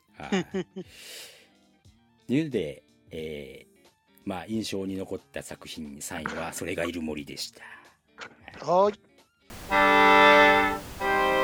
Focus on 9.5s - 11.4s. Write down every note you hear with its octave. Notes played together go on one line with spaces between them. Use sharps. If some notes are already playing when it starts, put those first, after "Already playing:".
G3 D4 A4
G3 C4 D#4 G4 C5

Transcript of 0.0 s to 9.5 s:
はい。というので、えー、まあ、印象に残った作品3位は、それがいる森でした。はーい。